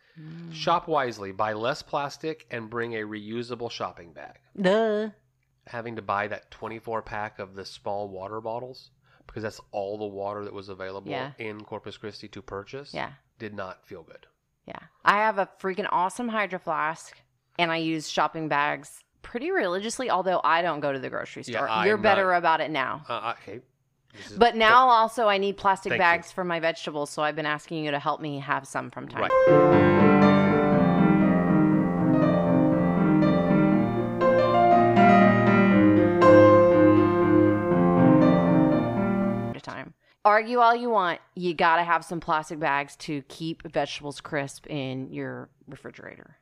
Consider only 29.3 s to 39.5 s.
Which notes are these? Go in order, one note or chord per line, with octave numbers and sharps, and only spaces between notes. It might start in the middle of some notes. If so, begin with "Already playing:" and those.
Already playing: C5
D3 F3
G2
D3 G3
G2 D5
D3 G3
F2
D#3 G3
F2 D#5
D#3 G3
F2
C3 D#3
D#5
F2 D5
C3 D#3
F2
D#3 G3
F2 D5
D#3 G3
A#2
F3
A#2 C5
D5
F3
F5
A#2 D#5
G3 F5
D#5
A#2
G3
G#2
F3
G#2 C5
F3
G#2
F3
G#2
F3
F2
C3 D#3
F2 D5
C3 D#3
A#2 D5
G3
A#2